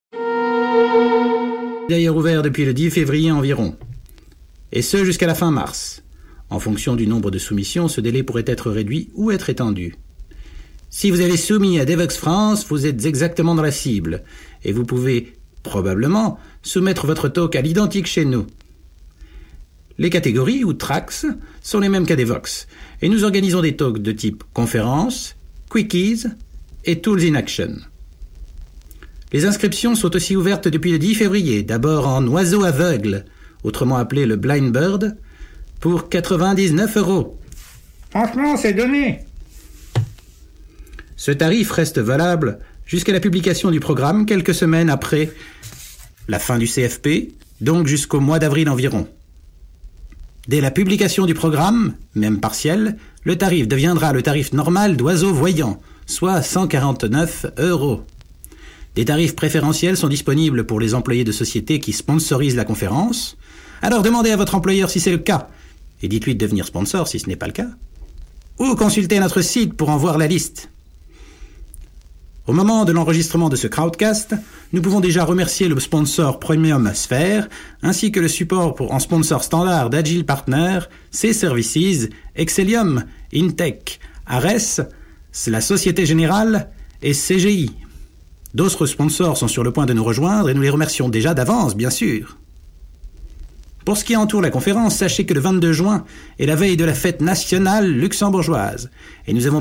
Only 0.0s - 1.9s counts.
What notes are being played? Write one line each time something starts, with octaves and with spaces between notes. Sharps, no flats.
B3 A#4